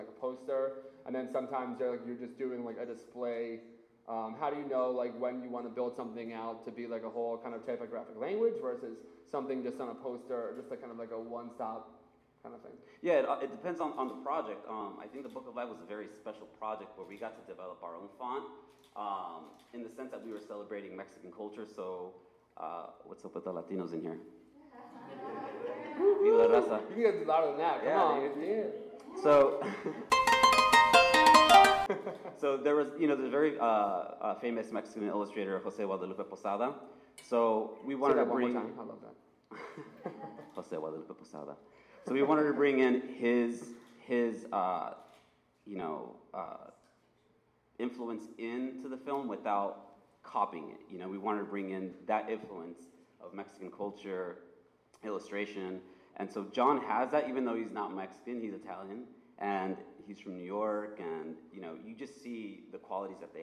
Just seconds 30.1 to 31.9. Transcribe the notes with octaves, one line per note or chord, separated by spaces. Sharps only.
C5 C6
A#5
C5
C6
D#5
C6
C5 A#5
C5 F5
D#4 A#5
A#5
D#5 C6
F5
G4
G5